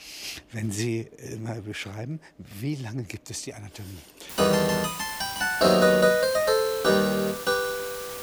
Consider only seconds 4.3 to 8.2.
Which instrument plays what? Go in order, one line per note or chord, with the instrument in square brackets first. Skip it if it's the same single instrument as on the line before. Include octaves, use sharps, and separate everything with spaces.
[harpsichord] E2 D#3 G3 B3 B5 D#6
A5 C6
A5 C6
B5 D#6
A5 C6
G5 B5
B5
F#5 A5
D#2 D#3 F#3 B3 D#4 C5 E5
B4 D#5
B4 D#5
C5
D#5
A4 C5
D#2 D#3 G3 G4 B4
G4 B4